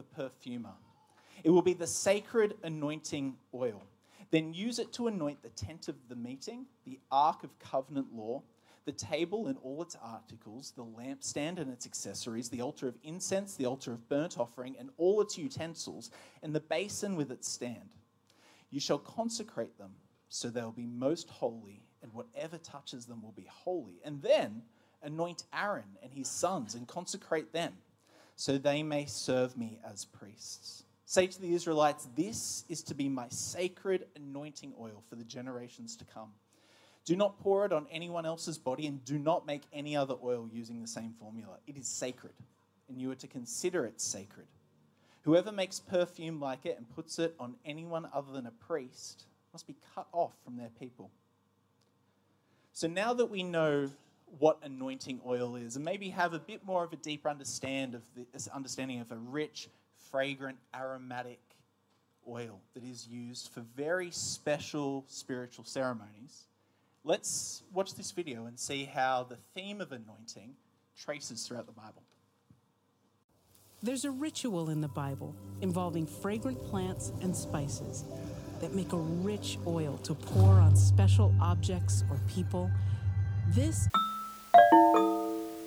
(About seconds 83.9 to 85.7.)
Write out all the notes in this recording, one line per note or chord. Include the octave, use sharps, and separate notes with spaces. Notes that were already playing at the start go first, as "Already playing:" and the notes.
E6
D5 F5
E4
A4 D#6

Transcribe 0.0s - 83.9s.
perfumer. It will be the sacred anointing oil. Then use it to anoint the tent of the meeting, the ark of covenant law, the table and all its articles, the lampstand and its accessories, the altar of incense, the altar of burnt offering, and all its utensils, and the basin with its stand. You shall consecrate them so they'll be most holy, and whatever touches them will be holy. And then anoint Aaron and his sons and consecrate them so they may serve me as priests. Say to the Israelites, This is to be my sacred anointing oil for the generations to come. Do not pour it on anyone else's body, and do not make any other oil using the same formula. It is sacred, and you are to consider it sacred. Whoever makes perfume like it and puts it on anyone other than a priest must be cut off from their people. So now that we know what anointing oil is and maybe have a bit more of a deeper understand of this understanding of a rich, fragrant, aromatic oil that is used for very special spiritual ceremonies. Let's watch this video and see how the theme of anointing traces throughout the Bible. There's a ritual in the Bible involving fragrant plants and spices that make a rich oil to pour on special objects or people this